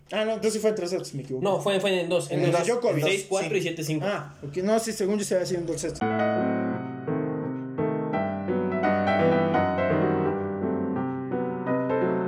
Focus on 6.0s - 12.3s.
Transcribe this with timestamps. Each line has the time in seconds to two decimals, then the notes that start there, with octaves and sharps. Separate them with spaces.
6.01 A2 F#5
6.10 E5
6.19 D#5 F#5
6.36 F#3 C4
6.72 C3
7.07 D#3 A3 C4
7.42 C3
7.78 D#3 A3
8.13 G2 E5 G5
8.48 F#3 B3
8.72 E5
8.83 G2 D#5 F#5
9.07 E5 G5
9.19 E3 B3
9.31 E5 G5
9.54 F#2 D#5 F#5
9.78 C5 E5
9.90 D#3 G3
10.02 F#4
10.25 G2 G4
10.61 F#3 A3 C4
10.96 C3 G4
11.31 F#3 B3
11.66 C3 B4 D#5
11.90 A4 C5
12.01 F#3 A3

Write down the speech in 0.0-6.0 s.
Ah, no, entonces sí fue en tres sets, me equivoco. No, fue, fue en dos. En En dos. dos, Djokovic. 6, 4 Sí. y 7, 5. Ah, ok, no, sí, según yo se había sido en dos sets.